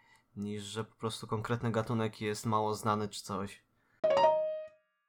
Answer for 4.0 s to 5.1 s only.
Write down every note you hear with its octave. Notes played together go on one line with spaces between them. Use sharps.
D#5
C#5
A#5
D#5